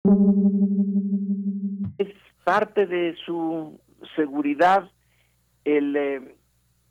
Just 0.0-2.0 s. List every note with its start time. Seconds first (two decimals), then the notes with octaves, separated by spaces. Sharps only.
0.05 G3 G#3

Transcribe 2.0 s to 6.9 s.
es parte de su seguridad el eh,